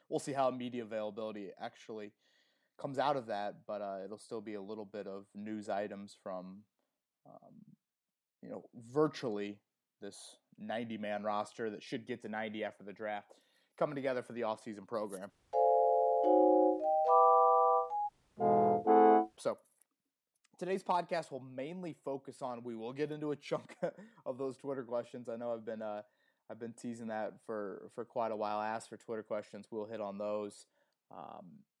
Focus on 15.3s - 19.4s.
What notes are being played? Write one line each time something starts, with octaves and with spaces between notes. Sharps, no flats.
A4 C5 D5 F5 G#5
D#4 F#4 C5 C#5 F#5 G#5
D#5 G5
B4 E5 G5 B5 D6
G#5
E2 G#2 B2 G#3 A4 F5
A3 C4 E4 G#4 A4 F#5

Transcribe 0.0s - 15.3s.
we'll see how media availability actually comes out of that. But uh, it'll still be a little bit of news items from, um, you know, virtually this 90 man roster that should get to 90 after the draft coming together for the offseason program.